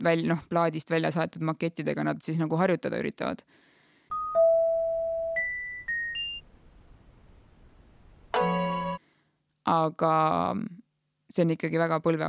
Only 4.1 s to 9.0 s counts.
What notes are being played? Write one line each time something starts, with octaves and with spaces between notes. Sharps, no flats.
D#6
E5
B6
A#6
F7
F3 A3 B3 C#5 B5